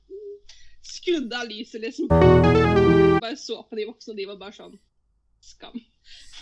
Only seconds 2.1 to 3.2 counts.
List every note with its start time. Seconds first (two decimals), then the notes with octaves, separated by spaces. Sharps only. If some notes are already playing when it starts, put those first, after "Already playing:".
Already playing: E2
2.21 B2 F#4
2.44 E3 G#4
2.55 A4
2.64 G#3 G#4
2.76 G4
2.87 E3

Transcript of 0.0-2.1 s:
Mm. Skrudde av lyset, liksom.